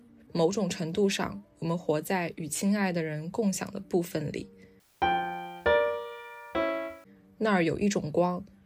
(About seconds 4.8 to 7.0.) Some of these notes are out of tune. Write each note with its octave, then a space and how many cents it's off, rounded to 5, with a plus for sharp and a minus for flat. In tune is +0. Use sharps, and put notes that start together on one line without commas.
F3 +0 G5 +0
A#4 +25 D5 +0
C#4 -10 E4 +0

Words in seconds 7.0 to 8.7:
那儿有一种光，